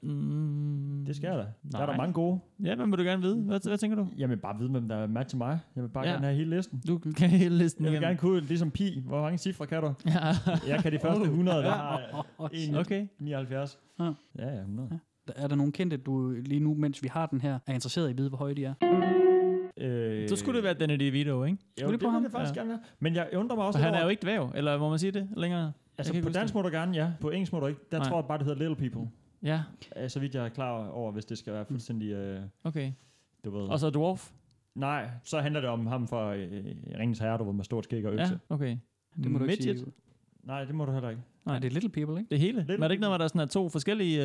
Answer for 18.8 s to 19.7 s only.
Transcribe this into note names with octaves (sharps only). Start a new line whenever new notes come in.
F4
F#3
F#4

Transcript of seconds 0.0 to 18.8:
Mm, Det skal jeg da. Der er der mange gode. Ja, hvem vil du gerne vide? Hvad, hvad tænker du? Jeg vil bare vide, hvem der er match til mig. Jeg vil bare Ja. ja. gerne have hele listen. Du kan hele listen Jeg vil gerne kunne, ligesom Pi, hvor mange cifre kan du? Ja. Jeg kan de første 100, der Ja. har en Okay. 79. Ja. Ja, ja, 100. Er der nogen kendte, du lige nu, mens vi har den her, er interesseret i at vide, hvor høje de er?